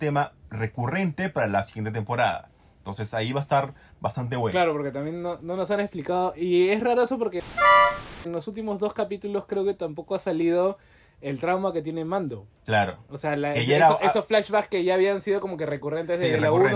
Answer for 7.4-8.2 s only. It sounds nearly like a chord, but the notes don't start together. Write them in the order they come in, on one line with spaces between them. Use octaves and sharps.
F5 D5 B5